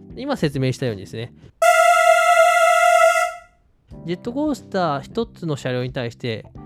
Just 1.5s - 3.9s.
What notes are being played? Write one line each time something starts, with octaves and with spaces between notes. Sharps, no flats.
E5 F5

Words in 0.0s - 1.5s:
今説明したようにですね、